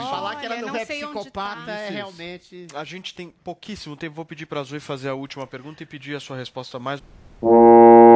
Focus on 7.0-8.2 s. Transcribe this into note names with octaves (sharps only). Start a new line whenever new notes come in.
A#2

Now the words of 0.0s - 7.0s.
Falar que ela Olha, não, é sei onde psicopata tá. é realmente. A gente tem pouquíssimo tempo. Vou pedir para a Zoe fazer a última pergunta e pedir a sua resposta mais